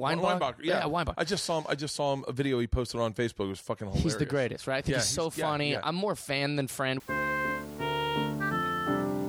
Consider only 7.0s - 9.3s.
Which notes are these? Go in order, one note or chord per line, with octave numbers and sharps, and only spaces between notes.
D2 C5
D3 A3
D2 A#4
D3 A3
G4
F2 A4
C3 G3 D4 G4